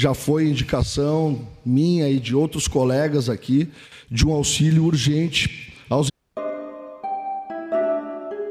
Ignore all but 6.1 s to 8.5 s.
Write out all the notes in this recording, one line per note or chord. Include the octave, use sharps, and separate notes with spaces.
D4 C5 D#5
G5
E4
D4 F#4 E5
G#4